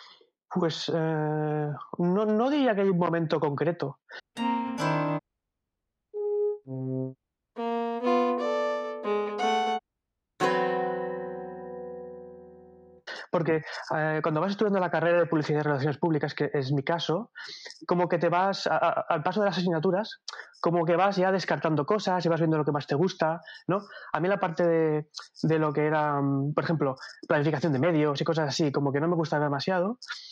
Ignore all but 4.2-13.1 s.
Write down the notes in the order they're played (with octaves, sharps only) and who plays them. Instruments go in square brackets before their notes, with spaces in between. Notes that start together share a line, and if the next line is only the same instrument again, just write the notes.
[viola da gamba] A#3 C4 [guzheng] A#5
[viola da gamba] D#3 [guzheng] D4 E4 C5
[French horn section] G#4
C3
[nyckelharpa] A#3
B3 F4
A4 D5
G#3
A3 F#5
[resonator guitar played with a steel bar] E2 F#3 B3 C4 B4